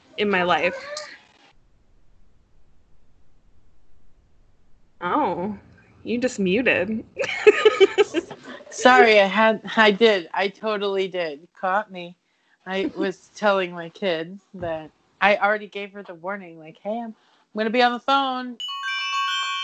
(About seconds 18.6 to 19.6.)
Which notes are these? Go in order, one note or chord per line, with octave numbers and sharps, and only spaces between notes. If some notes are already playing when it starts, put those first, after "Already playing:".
Already playing: F#7
C#6
G6 D7
C#6 E7
C#6 F#7
F#6 G7
C#6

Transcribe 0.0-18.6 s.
in my life. Oh, you just muted. Sorry, I had I did. I totally did. Caught me. I was telling my kid that I already gave her the warning, like, hey, I'm, I'm gonna be on the phone.